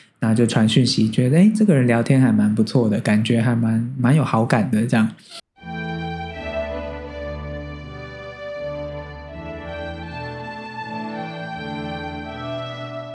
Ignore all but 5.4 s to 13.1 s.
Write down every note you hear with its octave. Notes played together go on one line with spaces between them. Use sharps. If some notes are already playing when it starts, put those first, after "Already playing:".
E2 E3 A3 G5
D2 D3 B3 D4 E5
B4
D2 D3 B3 D5
D5
B2 G3 B3
D2 D3 B3 D4
D5
E2 E3 A3 D4 E5
G5
B2 A3 D4 A5
A5
A2 E3 A3 D4
G5
E2 D3 A3 D4
B2 B3 D4 E5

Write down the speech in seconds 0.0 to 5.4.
那就传讯息，觉得哎，这个人聊天还蛮不错的，感觉还蛮蛮有好感的这样。